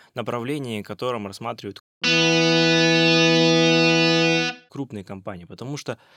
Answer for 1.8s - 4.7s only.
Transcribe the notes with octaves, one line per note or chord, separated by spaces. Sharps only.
E3 B3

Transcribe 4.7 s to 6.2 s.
крупные компании, потому что